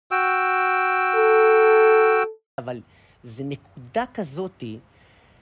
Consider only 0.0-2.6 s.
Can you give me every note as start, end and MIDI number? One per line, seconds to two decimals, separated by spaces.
0.11 2.23 66
0.11 2.23 79
0.11 2.23 88
1.15 2.30 69